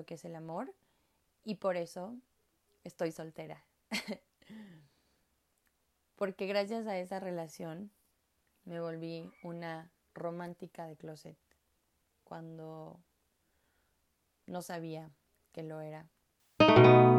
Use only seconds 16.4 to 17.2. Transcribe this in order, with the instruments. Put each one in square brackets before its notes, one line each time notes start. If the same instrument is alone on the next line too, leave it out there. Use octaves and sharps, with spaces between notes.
[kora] D#4
A3
B2
B3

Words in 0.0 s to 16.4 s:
que es el amor y por eso estoy soltera. Porque gracias a esa relación me volví una romántica de closet cuando no sabía que lo era.